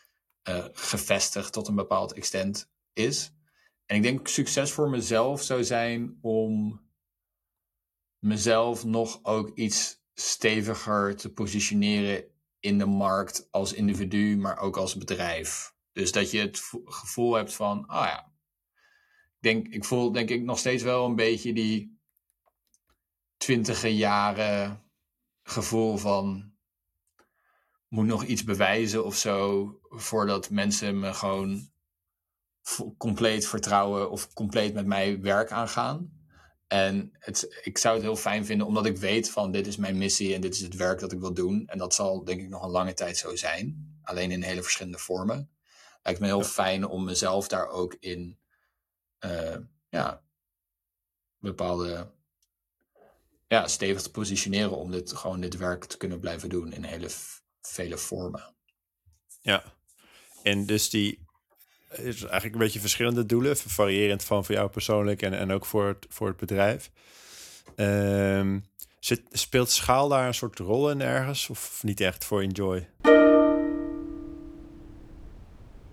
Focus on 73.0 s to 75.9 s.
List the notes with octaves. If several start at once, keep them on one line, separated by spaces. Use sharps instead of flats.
D4 E4 A#4 D#5